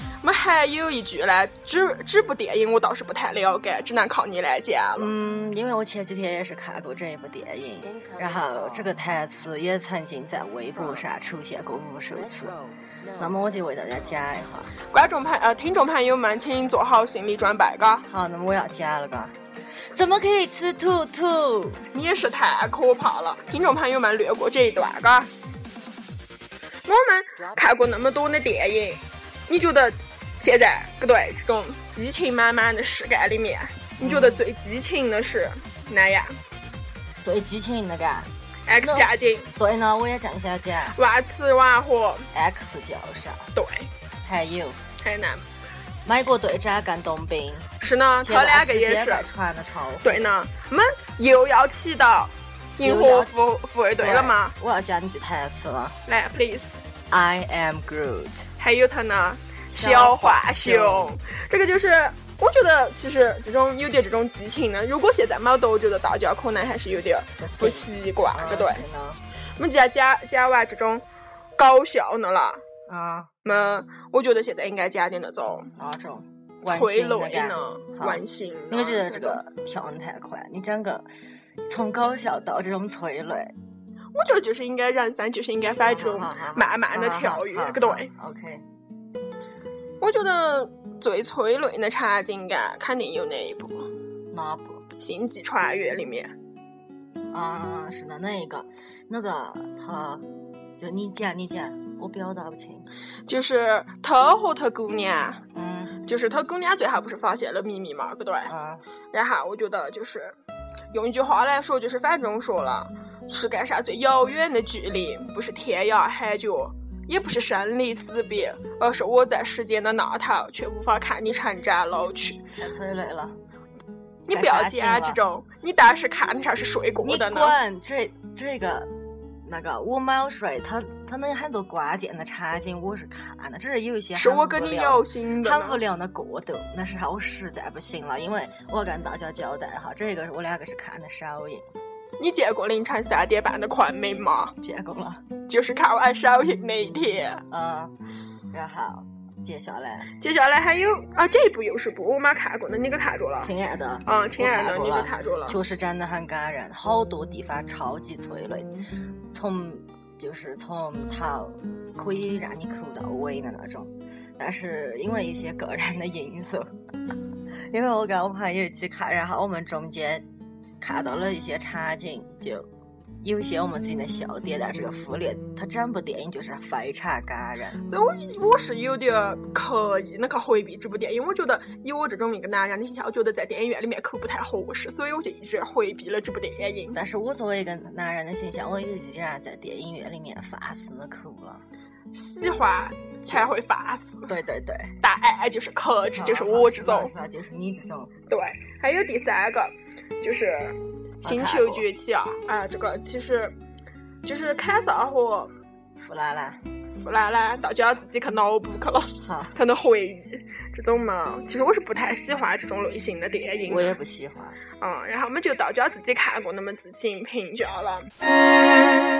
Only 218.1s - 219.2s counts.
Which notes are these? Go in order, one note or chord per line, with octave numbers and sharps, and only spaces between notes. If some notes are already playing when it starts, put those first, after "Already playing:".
C#4 F4 D#5 A#5